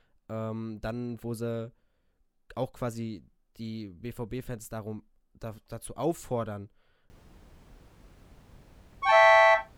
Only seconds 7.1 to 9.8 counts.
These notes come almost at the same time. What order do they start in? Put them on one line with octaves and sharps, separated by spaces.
C#6 G5 A5 E5